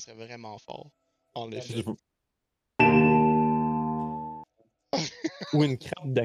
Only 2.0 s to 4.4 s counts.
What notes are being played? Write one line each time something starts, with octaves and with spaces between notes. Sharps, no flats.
D#2 A5 D7 E7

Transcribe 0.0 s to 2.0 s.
serait vraiment fort.